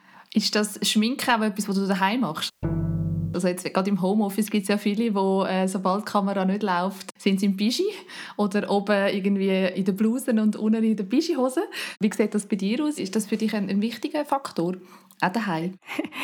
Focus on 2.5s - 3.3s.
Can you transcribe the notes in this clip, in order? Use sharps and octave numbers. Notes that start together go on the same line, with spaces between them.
G1 E3